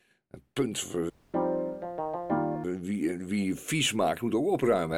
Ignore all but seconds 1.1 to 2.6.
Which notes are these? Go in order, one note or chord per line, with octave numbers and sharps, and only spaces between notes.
F3 G3 C4 D#4
F3
D#3
F3
D#3 G3 A#3 F4